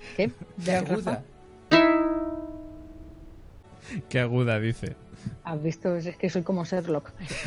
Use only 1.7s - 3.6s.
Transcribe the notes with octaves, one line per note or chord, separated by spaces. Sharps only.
D#4 E4 E5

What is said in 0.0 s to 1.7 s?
¿Qué? Qué ¿De aguda.